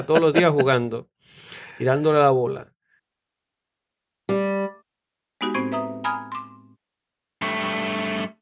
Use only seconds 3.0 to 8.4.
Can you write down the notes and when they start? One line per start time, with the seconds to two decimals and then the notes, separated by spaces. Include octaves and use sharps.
4.29 G3
5.41 G#3 B3 D#4 F#4 G4
5.54 A2 B3 C4 C5 C#6 G#6
5.72 B4 E5 A#5 D#6
6.04 G#5 A#5 B5 D#6 F6 G#6
6.32 C6 D6
7.42 G2 A3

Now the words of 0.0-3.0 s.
todos los días jugando y dándole la bola.